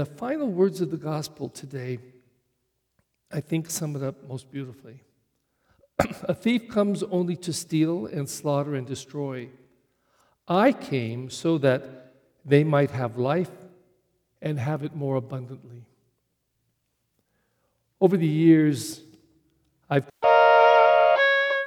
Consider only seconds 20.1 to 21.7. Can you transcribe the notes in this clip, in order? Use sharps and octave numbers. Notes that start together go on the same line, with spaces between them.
A#4 C#5 D#5 F5
C#5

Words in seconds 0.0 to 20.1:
the final words of the gospel today, I think, sum it up most beautifully. A thief comes only to steal and slaughter and destroy. I came so that they might have life and have it more abundantly. Over the years, I've